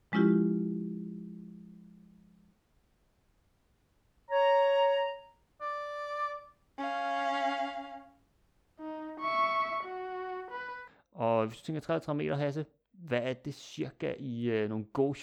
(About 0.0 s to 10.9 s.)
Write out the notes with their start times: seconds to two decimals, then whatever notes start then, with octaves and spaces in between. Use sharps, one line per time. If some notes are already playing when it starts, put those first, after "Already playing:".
0.12 F3 G#3 C#4 E4 F4 G4
4.30 C#5 A#5
5.61 D5
6.78 C#4 F5
8.80 D#4
9.20 E5 C#6
9.84 F#4
10.51 B4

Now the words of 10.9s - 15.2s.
Og hvis du tænker 33 meter, Hasse, hvad er det cirka i øh, nogle gode